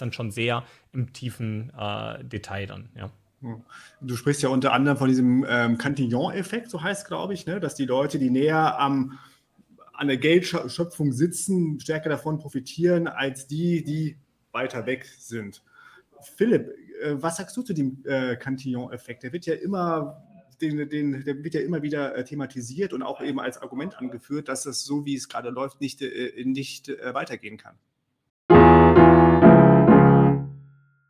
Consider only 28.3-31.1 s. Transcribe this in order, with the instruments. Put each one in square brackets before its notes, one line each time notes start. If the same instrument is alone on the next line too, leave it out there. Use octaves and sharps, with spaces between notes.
[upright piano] E2 E3 F4 G#4
E2 E3 F4
C#2 C#3 F3 E4
C#2 C#3 F3 F4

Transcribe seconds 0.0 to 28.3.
dann schon sehr im tiefen äh, Detail dann, ja. Du sprichst ja unter anderem von diesem ähm, Cantillon-Effekt, so heißt glaube ich, ne? dass die Leute, die näher am, an der Geldschöpfung sitzen, stärker davon profitieren als die, die weiter weg sind. Philipp, äh, was sagst du zu dem äh, Cantillon-Effekt? Der wird ja immer den, den, der wird ja immer wieder äh, thematisiert und auch eben als Argument angeführt, dass es so, wie es gerade läuft, nicht, äh, nicht äh, weitergehen kann.